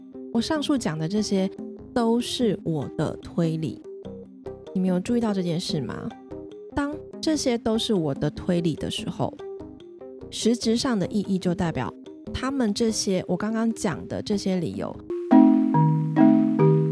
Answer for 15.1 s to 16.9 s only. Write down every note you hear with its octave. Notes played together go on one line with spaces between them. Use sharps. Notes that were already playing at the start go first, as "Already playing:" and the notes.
Already playing: F4
A3 C4 D#4
D#3
A3 C4 D#4
D#3 G4